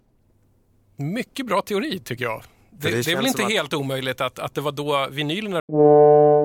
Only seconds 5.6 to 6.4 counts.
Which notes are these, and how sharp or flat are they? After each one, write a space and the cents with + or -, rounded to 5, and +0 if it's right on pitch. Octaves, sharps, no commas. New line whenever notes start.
D3 +20